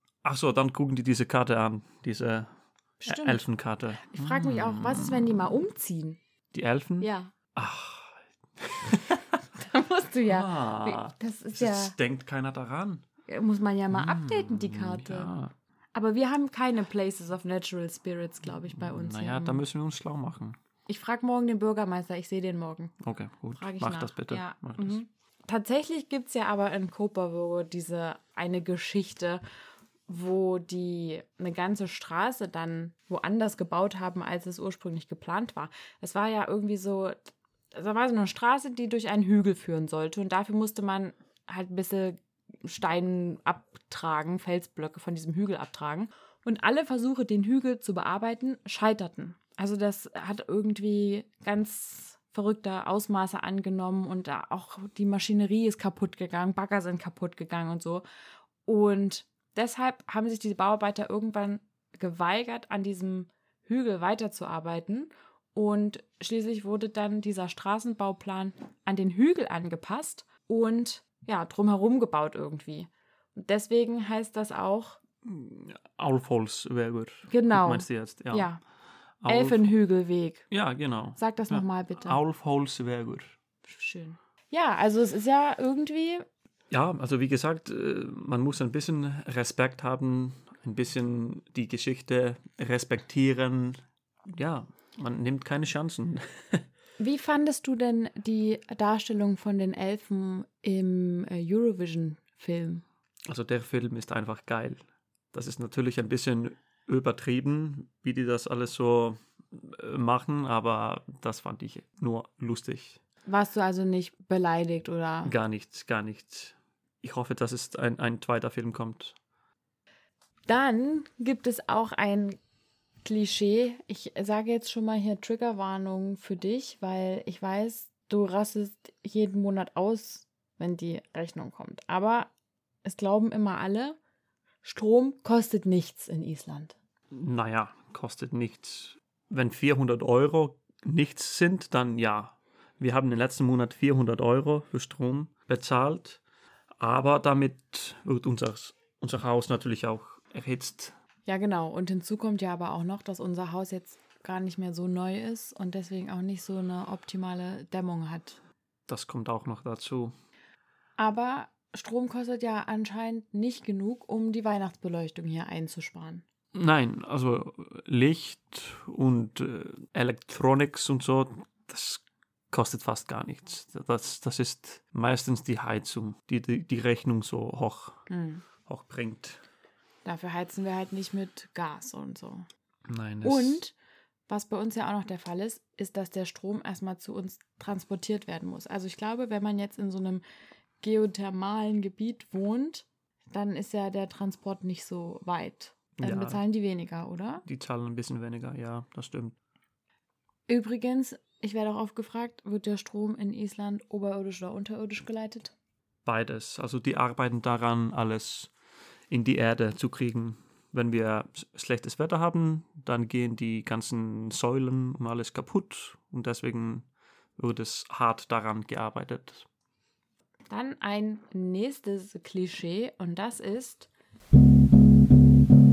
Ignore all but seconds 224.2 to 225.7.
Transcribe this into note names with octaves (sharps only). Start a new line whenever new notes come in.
C#2 C#3 G#3 B3
C#2 C#3 G#3 B3
C#2 C#3 G#3 B3
C#3 G#3 B3